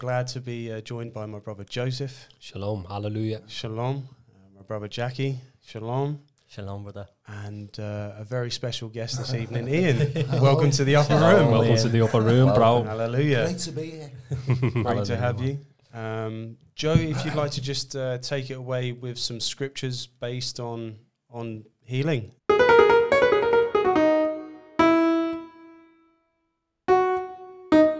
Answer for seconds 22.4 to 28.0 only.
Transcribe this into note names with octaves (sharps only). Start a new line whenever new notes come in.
G#4
B4
A#4
G#4
A#4
C#5
B4
G#4
A#4
A#4
G#4
F#4
D#4
E4
F#4
D#4